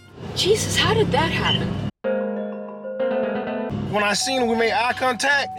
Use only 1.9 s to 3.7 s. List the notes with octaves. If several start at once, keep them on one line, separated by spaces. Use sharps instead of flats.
G#3 A#3 C5
B5
D#5
B5
B5
C5
A#3 C4 C5
A3 B3 C5
G#3 A#3
A3 B3 D#5
A3 B3 D#5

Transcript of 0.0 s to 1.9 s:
Jesus, how did that happen?